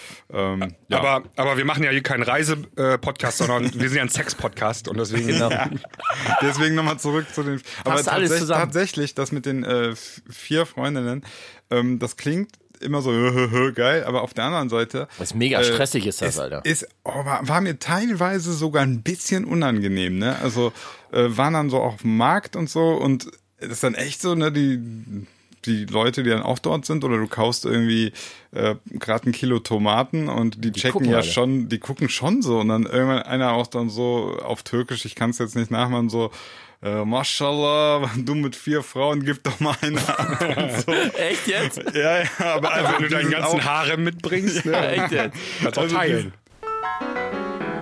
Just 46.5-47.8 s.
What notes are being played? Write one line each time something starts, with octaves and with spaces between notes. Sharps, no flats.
A4 E6
F#5 A#5 C6 G#6
B3 C#4 D#4
F#2 B4 F#5 B6
G3 G#3 C#4 F#4
D2 E3 G3 G#3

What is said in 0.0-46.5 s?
ähm, ja. Aber, aber wir machen ja hier keinen Reise-Podcast, sondern wir sind ja ein Sex-Podcast und deswegen. Genau. Deswegen nochmal zurück zu den. Aber alles tatsächlich, das mit den äh, vier Freundinnen, ähm, das klingt immer so geil, aber auf der anderen Seite. Was mega stressig ist das, es Alter. Ist, oh, war, war mir teilweise sogar ein bisschen unangenehm, ne? Also äh, waren dann so auf dem Markt und so und das ist dann echt so, ne, die die Leute, die dann auch dort sind, oder du kaufst irgendwie äh, gerade ein Kilo Tomaten und die, checken gucken ja alle. schon, die gucken schon so und dann irgendwann einer auch dann so auf Türkisch, ich kann es jetzt nicht nachmachen, so äh, Mashallah, du mit vier Frauen, gib doch mal eine ab und so. Echt jetzt? Ja, ja, aber also Wenn du deinen ganzen auch- Harem mitbringst, ne? Echt jetzt? kannst auch also teilen.